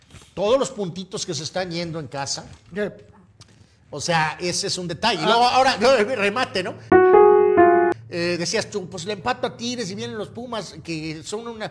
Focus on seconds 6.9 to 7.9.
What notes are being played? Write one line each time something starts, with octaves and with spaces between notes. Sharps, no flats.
F#4
G#4
F4